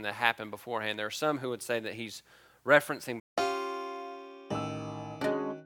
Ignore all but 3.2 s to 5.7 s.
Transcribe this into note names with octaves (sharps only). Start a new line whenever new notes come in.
C#4 F4 G4 F5
A1 D#3 E6
G#3 C#4 D4 F#4 F#6